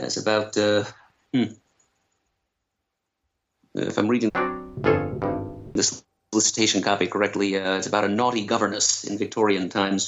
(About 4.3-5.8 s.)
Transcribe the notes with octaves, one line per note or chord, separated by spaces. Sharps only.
F#3 C4 D4 F#4 C#5 D5
G1 F2 F4 G#4 A4 C#5
G#1 G2